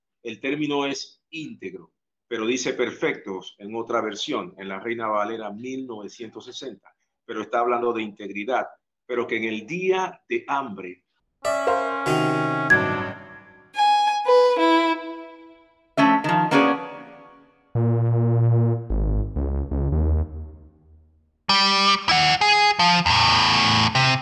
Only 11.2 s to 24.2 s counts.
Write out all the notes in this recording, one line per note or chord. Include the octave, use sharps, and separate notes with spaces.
C#4 D5 E5
A#4 C5 F5
C3 D#3 D#4 F#4
A1 G2 F#3 D4 G#6
G#5
B4
E4
F3 A3 C#4 E5
D#3 F3
A#3 B3 C#4 F#4 G#4 D5
A#2
G#1
C#2
C#2
D#2
G3
E4 F#5
G#4
F3
E2 A2
C3